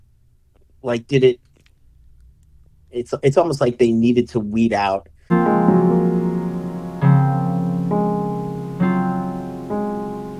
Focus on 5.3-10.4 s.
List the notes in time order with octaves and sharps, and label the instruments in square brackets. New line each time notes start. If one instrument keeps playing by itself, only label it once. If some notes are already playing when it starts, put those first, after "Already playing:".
Already playing: [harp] F3 C4 F4 [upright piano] A#3
[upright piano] G#3
F#3
A#3
[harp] C#3 F3 C4
[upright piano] G#3
[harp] F#3 C4 F4
[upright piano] G#3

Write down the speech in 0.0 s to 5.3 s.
like did it? It's it's almost like they needed to weed out.